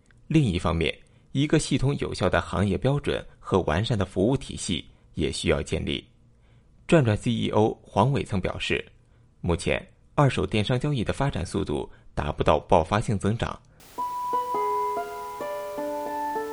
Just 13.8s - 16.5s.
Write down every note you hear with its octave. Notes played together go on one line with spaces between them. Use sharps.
B5
B4
G#4
F5
D5
D4
A5
A4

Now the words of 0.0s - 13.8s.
另一方面，一个系统有效的行业标准和完善的服务体系也需要建立。转转 CEO 黄伟曾表示，目前二手电商交易的发展速度达不到爆发性增长，